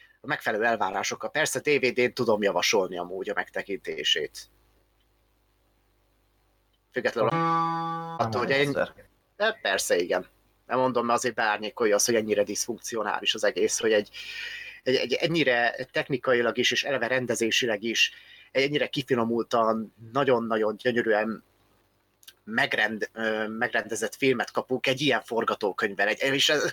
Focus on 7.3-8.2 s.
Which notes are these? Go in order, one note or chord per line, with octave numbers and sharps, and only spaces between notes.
E3